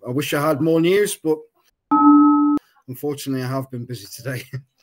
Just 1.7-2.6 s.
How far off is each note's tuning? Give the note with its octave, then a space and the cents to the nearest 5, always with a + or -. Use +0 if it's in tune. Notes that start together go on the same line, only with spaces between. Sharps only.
D4 +0 A5 -15 E6 -45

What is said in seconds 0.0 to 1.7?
I wish I had more news, but